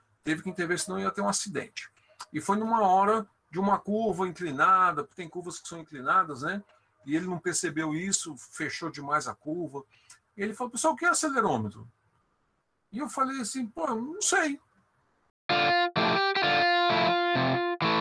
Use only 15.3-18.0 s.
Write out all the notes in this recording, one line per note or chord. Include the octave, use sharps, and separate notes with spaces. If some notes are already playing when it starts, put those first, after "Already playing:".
D3 F4
F3 A3 E4 G4
G4
D3 F4
F3 A3 E4
C3
E3 A3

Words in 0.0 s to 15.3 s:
teve que intervir, senão ia ter um acidente. E foi numa hora de uma curva inclinada, porque tem curvas que são inclinadas, né? E ele não percebeu isso, fechou demais a curva. E ele falou, pessoal, o que é acelerômetro? E eu falei assim, pô, não sei.